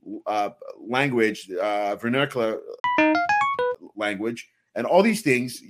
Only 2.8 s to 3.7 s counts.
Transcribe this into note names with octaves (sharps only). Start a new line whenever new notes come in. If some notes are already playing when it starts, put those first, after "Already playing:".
B5
D#4
F5
G#5
C#6
B4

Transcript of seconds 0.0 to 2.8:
uh, language, uh, vernacular